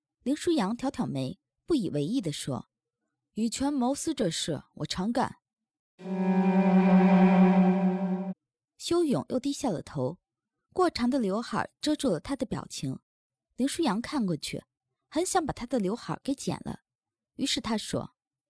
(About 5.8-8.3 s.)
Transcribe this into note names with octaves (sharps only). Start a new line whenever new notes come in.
F#3 G3